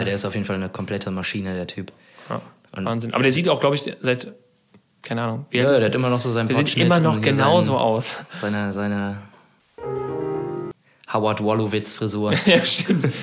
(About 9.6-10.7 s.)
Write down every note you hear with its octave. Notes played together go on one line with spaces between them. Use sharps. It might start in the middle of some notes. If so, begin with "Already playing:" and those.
A#4
C3 G#4
G#4
D#3 A#4
G4
C3 F4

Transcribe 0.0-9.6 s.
der ist auf jeden Fall eine komplette Maschine, der Typ. Ja, Wahnsinn. Aber der sieht auch, glaube ich, seit, keine Ahnung, wie Ja, der hat immer noch so seinen Der sieht immer noch genauso seinen- aus. Seine, seine